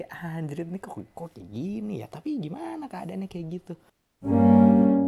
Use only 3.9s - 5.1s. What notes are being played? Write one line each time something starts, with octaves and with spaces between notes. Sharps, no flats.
G2 G3 A#3 C#4